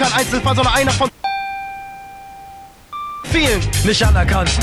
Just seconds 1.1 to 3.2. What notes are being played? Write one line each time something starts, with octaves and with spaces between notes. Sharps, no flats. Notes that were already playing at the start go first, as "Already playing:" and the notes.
G5
D6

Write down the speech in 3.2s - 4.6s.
vielen. Nicht anerkannt,